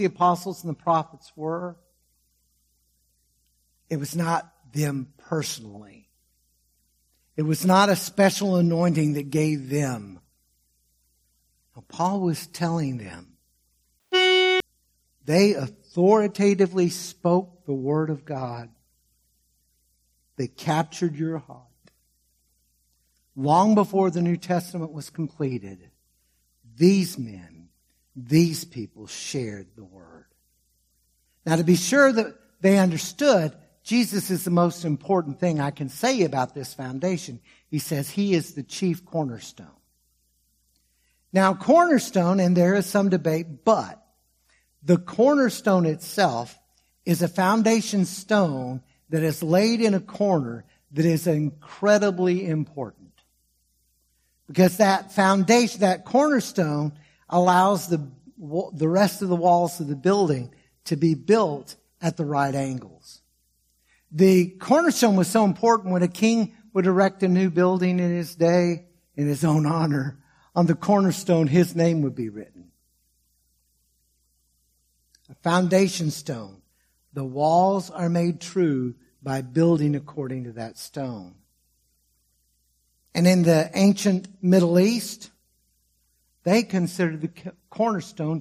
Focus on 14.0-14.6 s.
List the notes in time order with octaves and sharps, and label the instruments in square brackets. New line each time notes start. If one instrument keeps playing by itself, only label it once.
[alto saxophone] F#4